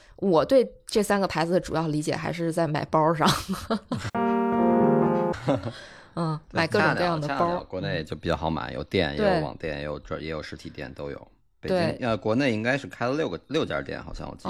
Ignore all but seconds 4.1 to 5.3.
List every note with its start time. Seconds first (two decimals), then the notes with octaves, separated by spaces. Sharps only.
4.15 G3 A#3
4.52 A#3
4.58 F3 G#3
4.70 G#3
4.80 D#3 G3
5.02 F3 G#3